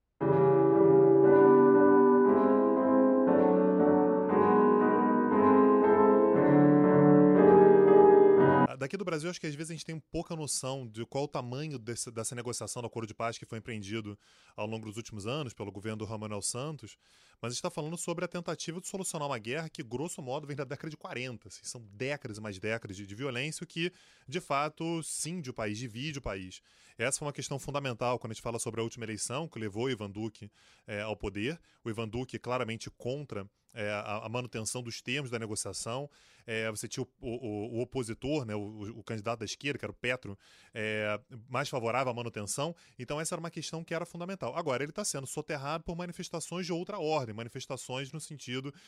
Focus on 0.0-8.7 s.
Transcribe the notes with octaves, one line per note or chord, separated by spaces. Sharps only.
C#3 E3 G3
C#3 E3 G3
G3 B3 D4
G3 B3 D4
G#3 C4 E4
G#3 C4 E4
F#3 A3 D4
F#3 A3 D4
G#3 B3 D#4 F#4 A#4
G#3 B3 D#4 F#4 A#4
G#3 C4 E4 A4 C5
G#3 C4 E4 A4 C5
D3 F#3 A3
D3 F#3 A3
G3 A#3 D#4 G#4
G3 A#3 D#4 G#4
C#3 F#3 B3 D#4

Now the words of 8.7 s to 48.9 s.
Ah, daqui do Brasil, acho que às vezes a gente tem pouca noção de qual o tamanho desse, dessa negociação do acordo de paz que foi empreendido ao longo dos últimos anos pelo governo do Manuel Santos, mas a gente está falando sobre a tentativa de solucionar uma guerra que, grosso modo, vem da década de 40. Assim, são décadas e mais décadas de, de violência que, de fato, cinde o país, divide o país. Essa foi uma questão fundamental quando a gente fala sobre a última eleição que levou o Ivan Duque é, ao poder. O Ivan Duque claramente contra é, a, a, manutenção dos termos da negociação. É, você tinha o, o, o opositor, né, o, o, candidato da esquerda, que era o Petro, é, mais favorável à manutenção. Então, essa era uma questão que era fundamental. Agora, ele está sendo soterrado por manifestações de outra ordem, manifestações no sentido